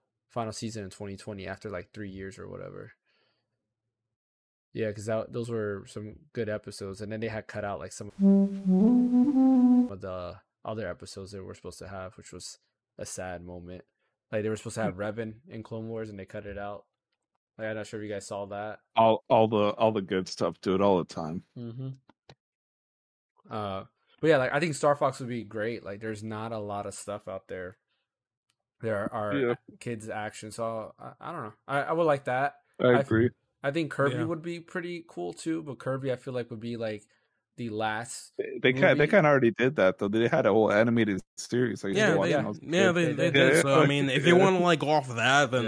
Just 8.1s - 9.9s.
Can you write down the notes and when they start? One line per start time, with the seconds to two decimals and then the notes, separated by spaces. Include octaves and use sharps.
8.20 G3
8.65 F#3
8.81 A3
8.88 B3
9.10 B3
9.25 D4
9.33 C4
9.56 B3